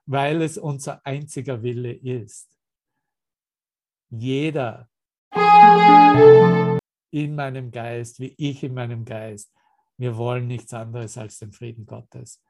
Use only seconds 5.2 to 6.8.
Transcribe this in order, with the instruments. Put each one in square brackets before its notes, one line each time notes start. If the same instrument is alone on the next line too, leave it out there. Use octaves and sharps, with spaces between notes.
[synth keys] F3 [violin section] G#4
[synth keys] A3
[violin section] G#4
[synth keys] D4
[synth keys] C3 [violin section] A4
[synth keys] F3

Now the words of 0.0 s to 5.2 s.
weil es unser einziger Wille ist. Jeder